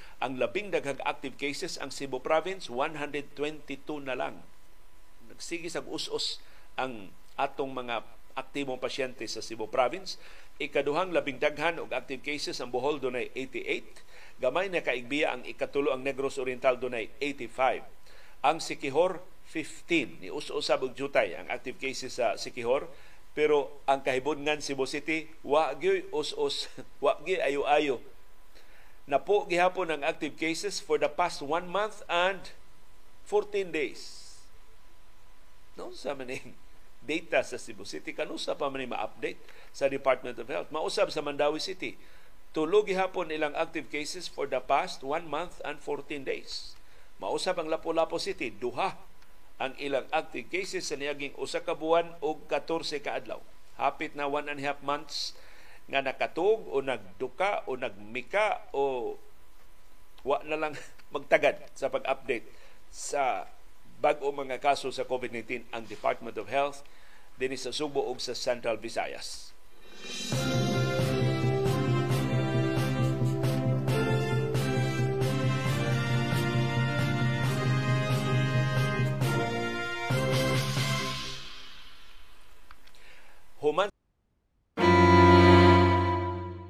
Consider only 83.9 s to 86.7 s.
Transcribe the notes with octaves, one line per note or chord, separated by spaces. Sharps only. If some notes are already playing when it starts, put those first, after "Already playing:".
F#2 F3 E4